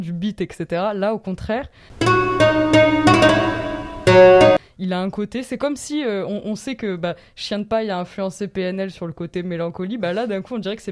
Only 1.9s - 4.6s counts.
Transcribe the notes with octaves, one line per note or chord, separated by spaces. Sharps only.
E4
F#4
D#4
D#4
F#4
E4
D#4
E4
F#3
D#4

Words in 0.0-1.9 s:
du beat etc là au contraire